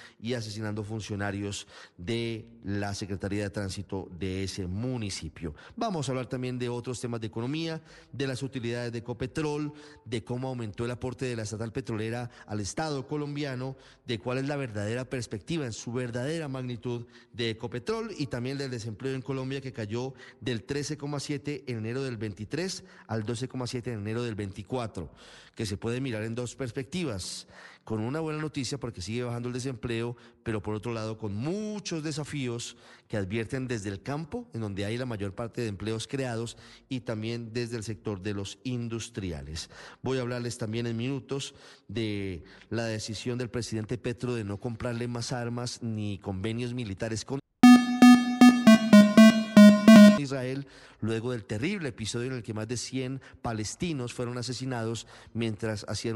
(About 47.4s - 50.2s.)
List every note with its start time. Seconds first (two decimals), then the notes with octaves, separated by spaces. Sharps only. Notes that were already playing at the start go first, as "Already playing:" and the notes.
47.63 B3
48.02 B3
48.41 B3
48.67 A3
48.93 G#3
49.17 A3
49.57 G#3
49.88 A3
49.96 G#3